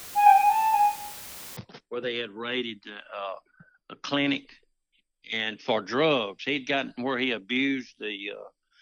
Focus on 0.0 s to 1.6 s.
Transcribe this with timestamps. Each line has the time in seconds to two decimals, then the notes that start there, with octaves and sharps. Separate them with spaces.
0.15 G#5
0.26 G5
0.37 G#5
0.49 A5
0.72 G#5